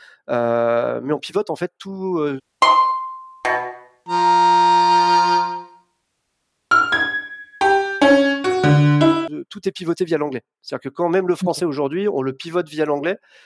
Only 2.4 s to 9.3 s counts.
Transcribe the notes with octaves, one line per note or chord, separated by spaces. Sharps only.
C6
B2
F3 A#5
F6
G#6
G4
C#4
F#4
D3
E4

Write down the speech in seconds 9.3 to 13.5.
tout est pivoté via l'anglais. C'est-à-dire que quand même le français aujourd'hui, on le pivote via l'anglais